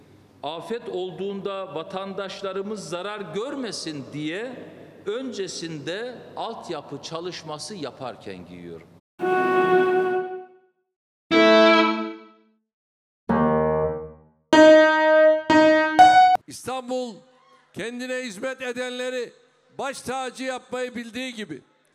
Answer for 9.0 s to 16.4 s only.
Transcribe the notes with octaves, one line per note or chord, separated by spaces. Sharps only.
F#4
A3 E4
D#2
D#4
D#4
F#5